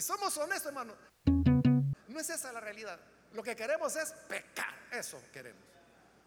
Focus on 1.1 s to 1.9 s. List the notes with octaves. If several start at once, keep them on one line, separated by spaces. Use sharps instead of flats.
E2 C#4
C#3 B3
C#3 B3